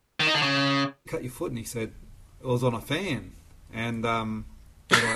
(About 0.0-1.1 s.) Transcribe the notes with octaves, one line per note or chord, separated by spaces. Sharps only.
D#3
D#4
D3
C#3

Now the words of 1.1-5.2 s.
cut your foot?" And he said, "It was on a fan." And um, we're